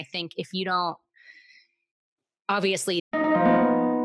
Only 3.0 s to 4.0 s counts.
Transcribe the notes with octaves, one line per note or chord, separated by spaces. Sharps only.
D#4
D#4
F3
B3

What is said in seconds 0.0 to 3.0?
think if you don't obviously